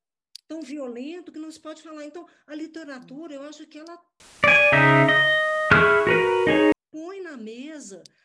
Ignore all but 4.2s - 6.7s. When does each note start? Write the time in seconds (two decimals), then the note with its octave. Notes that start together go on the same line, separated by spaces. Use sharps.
4.44 D5 G#5
4.72 C#3 D#4 E5
5.09 D#5
5.71 E4 G#4 C#6 F6 F#6
6.07 F#4 A#4 B4
6.47 D#4 G#4 C#5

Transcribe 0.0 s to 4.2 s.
tão violento que não se pode falar. Então, a literatura, eu acho que ela